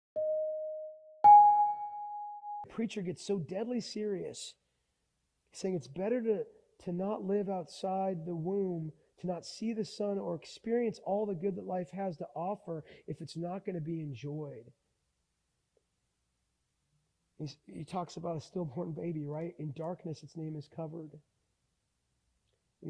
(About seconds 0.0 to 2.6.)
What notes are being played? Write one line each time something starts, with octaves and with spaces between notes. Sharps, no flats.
D#5
G#5